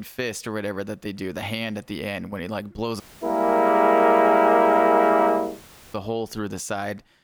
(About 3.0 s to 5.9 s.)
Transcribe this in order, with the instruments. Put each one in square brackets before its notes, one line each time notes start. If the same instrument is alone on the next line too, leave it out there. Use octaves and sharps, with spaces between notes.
[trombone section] G3 G#3 A#3 E4 G#4 A#4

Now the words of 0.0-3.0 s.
fist or whatever that they do, the hand at the end when he like blows